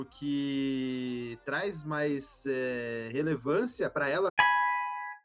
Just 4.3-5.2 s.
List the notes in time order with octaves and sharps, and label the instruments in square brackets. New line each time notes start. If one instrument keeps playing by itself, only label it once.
[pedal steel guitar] G#5 B5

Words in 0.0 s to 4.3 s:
que traz mais é, relevância para ela